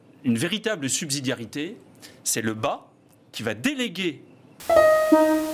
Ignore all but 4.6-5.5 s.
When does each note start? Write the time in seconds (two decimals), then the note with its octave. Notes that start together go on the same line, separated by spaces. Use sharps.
4.70 E5
4.76 D#5
5.12 D#4